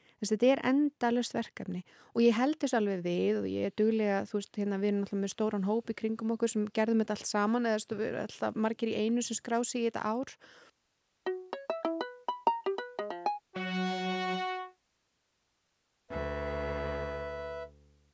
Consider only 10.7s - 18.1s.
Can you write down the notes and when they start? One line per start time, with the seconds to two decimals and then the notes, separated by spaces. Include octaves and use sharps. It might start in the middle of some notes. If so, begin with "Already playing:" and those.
11.26 F#4
11.53 C#5
11.70 E5
11.85 E4
12.01 B4
12.28 B5
12.47 A#5
12.66 G4
12.78 B4
12.99 G#3
13.10 F3
13.26 G#5
13.56 F#3 F#4
16.11 D2 B4 E5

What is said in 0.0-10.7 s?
Þess, þetta er endalust verkefni og ég held þess alveg við og ég er duglega, þú veist, hérna við erum alltaf með stóran hópi kringum okkur sem gerðum þetta allt saman eða stu, alltaf margir í einu sem skrási í þetta ár